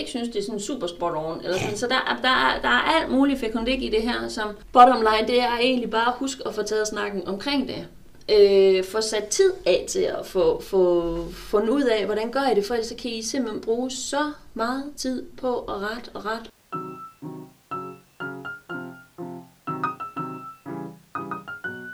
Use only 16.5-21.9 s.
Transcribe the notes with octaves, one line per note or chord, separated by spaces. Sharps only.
C3 D#3 F#3 E6
C3 D#3 F#3
C#3 F#3 E6
C#3 F#3 F6
F6
C3 F3 F6
C3 F3
C3 D#3 F#3 E6
D#6
E6
C3 D#3 F#3 E6
C#3 E3 G3
C#3 E3 G3 D#6
D#6
F6
B2 F#3 F#6